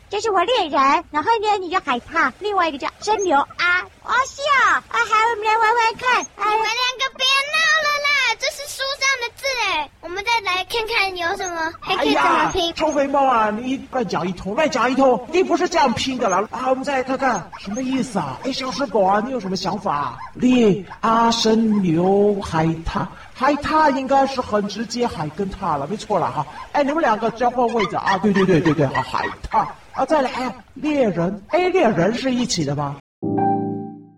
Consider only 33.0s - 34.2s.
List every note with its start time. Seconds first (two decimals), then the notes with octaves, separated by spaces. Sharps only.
33.22 A2 E3 G3 D4
33.37 G5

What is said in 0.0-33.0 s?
这是我猎人，然后呢，你就害怕，另外一个叫真牛啊。哦，是啊，啊，好，我们来玩玩看。你们两个别闹了啦，这是书上的字哎，我们再来看看有什么，还可以怎么拼。哎、臭肥猫啊，你乱讲一通，乱讲一通，你不是这样拼的啦。啊，我们再来看看什么意思啊？哎，小石狗啊，你有什么想法？猎阿生牛海獭，海獭应该是很直接，海跟獭了，没错了哈。哎，你们两个交换位置啊？对对对对对，好，海獭。啊，再来猎人，哎，猎人是一起的吗？